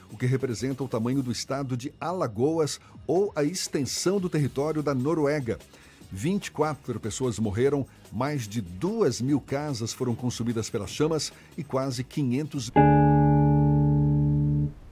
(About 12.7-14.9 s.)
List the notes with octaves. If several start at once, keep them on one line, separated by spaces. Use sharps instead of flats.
D2 D4 G#4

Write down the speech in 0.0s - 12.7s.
o que representa o tamanho do estado de Alagoas ou a extensão do território da Noruega. 24 pessoas morreram, mais de 2 mil casas foram consumidas pelas chamas e quase 500